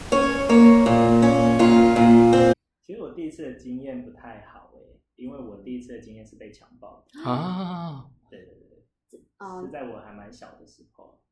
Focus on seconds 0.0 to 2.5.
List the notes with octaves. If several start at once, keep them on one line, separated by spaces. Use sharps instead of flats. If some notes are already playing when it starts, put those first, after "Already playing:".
C#4 C#5
A#3 C#5
A#2
C#4
A#2 F4
A#2
C4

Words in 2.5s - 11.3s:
其实我第一次的经验不太好诶、因为我第一次的经验是被强暴的。啊，对对对，哦是在我还蛮小的时候。